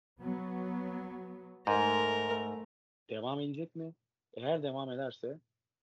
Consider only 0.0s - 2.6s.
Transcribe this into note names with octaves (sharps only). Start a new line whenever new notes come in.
F#3 B3
G#2 A3 A#4